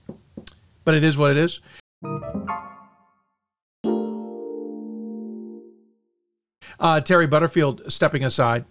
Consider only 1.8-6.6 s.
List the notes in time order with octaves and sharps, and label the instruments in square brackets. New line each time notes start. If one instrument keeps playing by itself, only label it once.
[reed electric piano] A#2 D3 G3 E4 A#4 D#6
C2 A2 D5 E5
F2 G3 G#3 C4
F5 A5 C6 C#6 D#6 F6
[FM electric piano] A3 D4 F4 G4 A4 A#4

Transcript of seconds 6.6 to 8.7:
Uh, Terry Butterfield stepping aside.